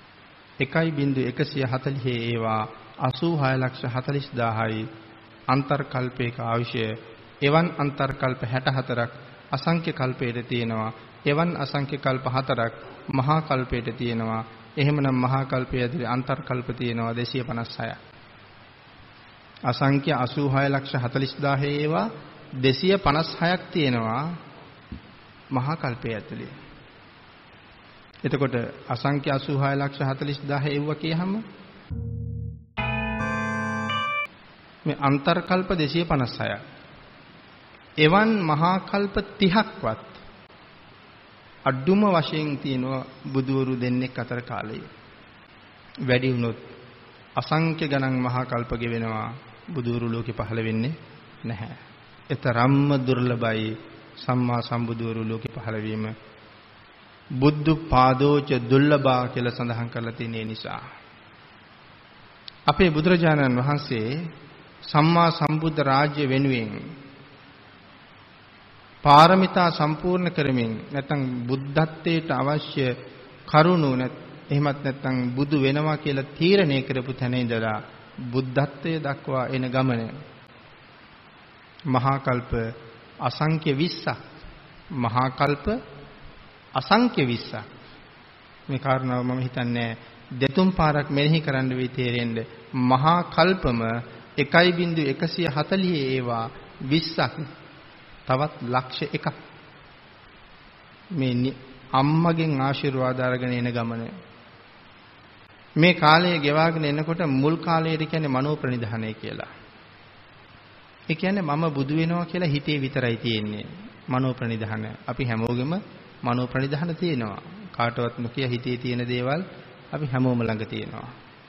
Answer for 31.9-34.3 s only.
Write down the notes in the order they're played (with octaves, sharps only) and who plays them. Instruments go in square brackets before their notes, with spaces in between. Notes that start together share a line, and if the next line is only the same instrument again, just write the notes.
[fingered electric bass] D#2 A2 A#3
[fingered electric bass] B1 B2 [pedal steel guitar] A3 G#4 B4
[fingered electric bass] G#2 C#3 B3 [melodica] C5 D6
[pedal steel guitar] D5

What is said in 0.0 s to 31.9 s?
1.140 ඒවා 86 ලක්ෂ 40000යි අන්තර්කල්පයක ආවිෂය එවන් අන්තර්කල්ප 64ක් අසංඛ්‍ය කල්පයට තියෙනවා. එවන් අසංඛ්‍ය කල්ප 4ක් මහා කල්පයට තියෙනවා. එහෙමනම් මහා කල්පය ඇතුලේ අන්තර්කල්ප තියෙනවා 256ක් අසංඛ්‍ය 86 ලක්ෂ 40000 ඒවා 256ක් තියෙනවා මහා කල්පය ඇතුලේ එතකොට අසංඛ්‍ය 86 ලක්ෂ 40000 එව්ව කියහම